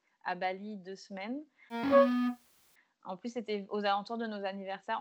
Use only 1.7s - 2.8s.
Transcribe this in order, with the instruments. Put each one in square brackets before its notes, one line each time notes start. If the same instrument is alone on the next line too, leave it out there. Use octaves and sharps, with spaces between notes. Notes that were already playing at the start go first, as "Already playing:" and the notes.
Already playing: [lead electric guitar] A#3
C#4
[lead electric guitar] B3 [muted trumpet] C#5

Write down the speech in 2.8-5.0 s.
En plus, c'était aux alentours de nos anniversaires.